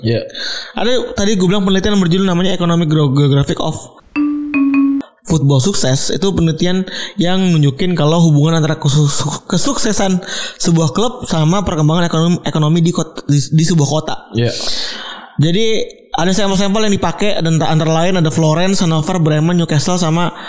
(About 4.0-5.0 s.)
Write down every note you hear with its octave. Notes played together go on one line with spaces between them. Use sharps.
D4
C#4
C#4